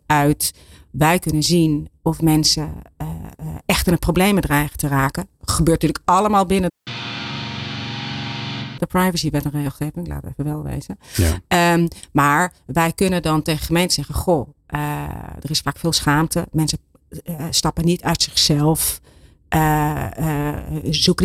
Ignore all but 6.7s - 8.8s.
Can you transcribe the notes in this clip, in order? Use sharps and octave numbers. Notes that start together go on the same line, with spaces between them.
C#2 A#2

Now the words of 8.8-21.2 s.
de privacywet en regelgeving, we even wel wezen. Ja. Ehm, maar wij kunnen dan tegen gemeenten zeggen: Goh, eh, er is vaak veel schaamte. Mensen stappen niet uit zichzelf. zoeken